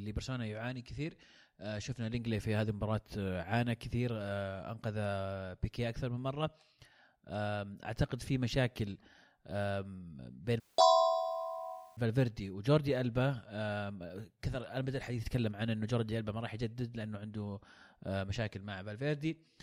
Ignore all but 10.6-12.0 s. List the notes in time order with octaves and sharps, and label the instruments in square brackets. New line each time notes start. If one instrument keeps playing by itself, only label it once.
[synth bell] E5 F#5 B5 C6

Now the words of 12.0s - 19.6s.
فالفيردي وجوردي ألبا. كثر أنا بدا الحديث يتكلم عن إنه جوردي ألبا ما راح يجدد لأنه عنده مشاكل مع فالفيردي.